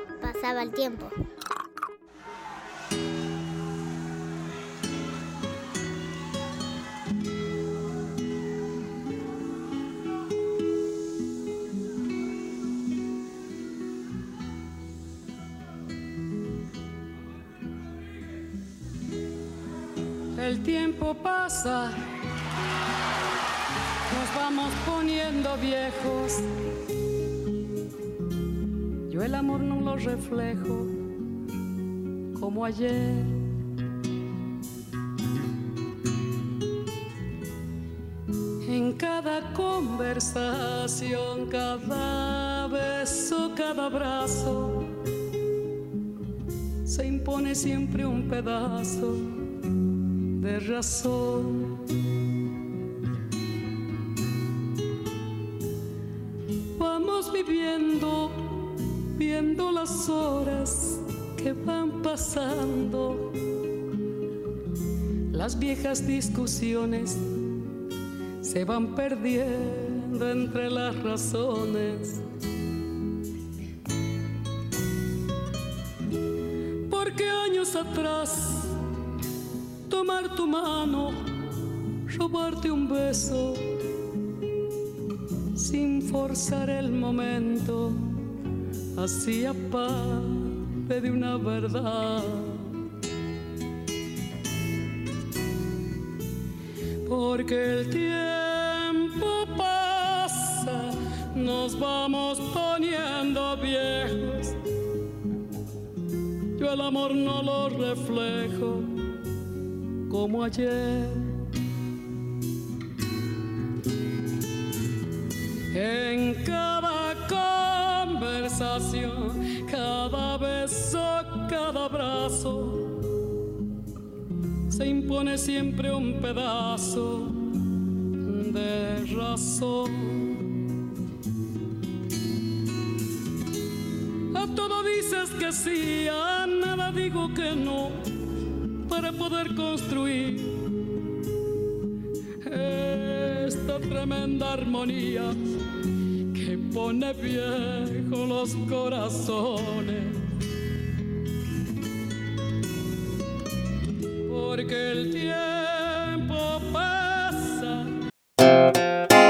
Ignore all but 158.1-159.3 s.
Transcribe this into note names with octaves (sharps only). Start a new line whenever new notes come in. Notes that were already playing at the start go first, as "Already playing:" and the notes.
C3 F3
F3
G#3 C4 F4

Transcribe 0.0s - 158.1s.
pasaba el tiempo. El tiempo pasa, nos vamos poniendo viejos. Yo el amor no lo reflejo como ayer. En cada conversación, cada beso, cada abrazo, se impone siempre un pedazo de razón. Vamos viviendo, viendo las horas que van pasando, las viejas discusiones se van perdiendo entre las razones. Porque años atrás tomar tu mano, robarte un beso, sin forzar el momento, hacía parte de una verdad. Porque el tiempo pasa, nos vamos poniendo viejos. Yo el amor no lo reflejo como ayer. En cada conversación, cada beso, cada abrazo, se impone siempre un pedazo de razón. A todo dices que sí, a nada digo que no para poder construir esta tremenda armonía que pone viejo los corazones. Porque el tiempo pasa,